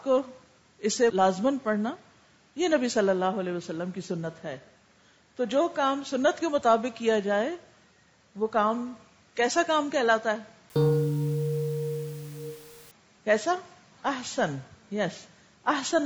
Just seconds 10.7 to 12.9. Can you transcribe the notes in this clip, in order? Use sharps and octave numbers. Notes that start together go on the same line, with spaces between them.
D3 A#4